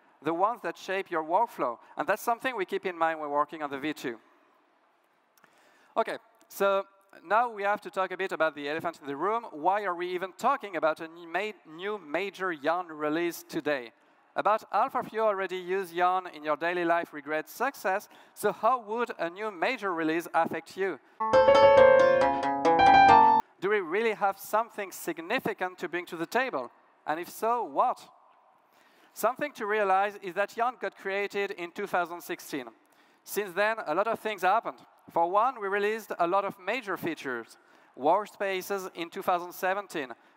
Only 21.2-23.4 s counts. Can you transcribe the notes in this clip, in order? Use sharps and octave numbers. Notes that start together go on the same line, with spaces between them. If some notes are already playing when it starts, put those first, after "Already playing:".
Already playing: A3
A4 C5
C#5
A4
C#5
A#3 C5
F4
C#3
C#3
E3
G5
C#3
G5
A#3 A5